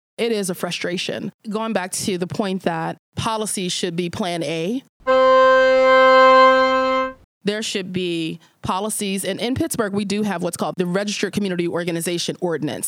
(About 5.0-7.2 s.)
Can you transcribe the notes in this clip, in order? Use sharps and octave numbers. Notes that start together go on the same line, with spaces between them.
C4 C5